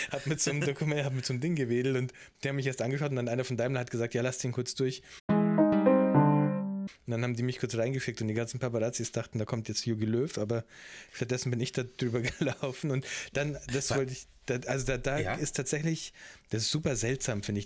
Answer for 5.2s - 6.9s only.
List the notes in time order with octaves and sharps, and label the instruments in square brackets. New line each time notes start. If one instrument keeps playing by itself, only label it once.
[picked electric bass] E3 [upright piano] G#3
[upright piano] D#4
[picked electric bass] G3
[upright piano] C4
D3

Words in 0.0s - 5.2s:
Hab mit so einem Dokument, hab mit so einem Ding gewedelt und die haben mich erst angeschaut und dann einer von Daimler hat gesagt, ja, lass den kurz durch.